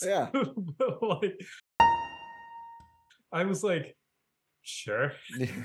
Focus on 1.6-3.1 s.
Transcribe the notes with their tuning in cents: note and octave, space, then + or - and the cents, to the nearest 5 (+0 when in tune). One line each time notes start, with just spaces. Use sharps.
A#5 -10